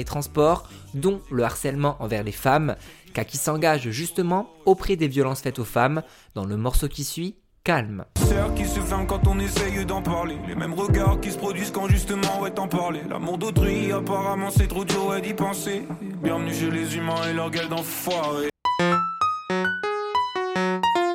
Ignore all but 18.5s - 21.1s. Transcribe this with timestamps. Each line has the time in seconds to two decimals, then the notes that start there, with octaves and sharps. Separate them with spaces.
18.65 B5
18.79 F3
18.92 E6
19.21 D#6
19.50 F#3
19.65 F#6
19.83 G#4
20.15 B5
20.36 F#4
20.56 F#3
20.83 A#5
20.95 F4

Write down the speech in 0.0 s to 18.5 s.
transports, dont le harcèlement envers les femmes, Kaki s'engage justement auprès des violences faites aux femmes. Dans le morceau qui suit, Calme. Cercle qui se ferme quand on essaye d'en parler. Les mêmes regards qui se produisent quand justement ouais t'en parler. L'amour d'autrui, apparemment c'est trop dur ouais d'y penser. Bienvenue chez les humains et leur gueule d'enfoiré.